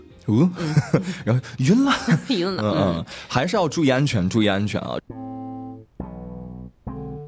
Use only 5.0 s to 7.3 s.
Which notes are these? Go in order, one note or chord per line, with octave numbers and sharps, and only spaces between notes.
A2 C4
B1 B2 E3
B1 D3 G#3 C4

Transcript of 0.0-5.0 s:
哦，然后晕了。晕了。嗯嗯，还是要注意安全，注意安全啊！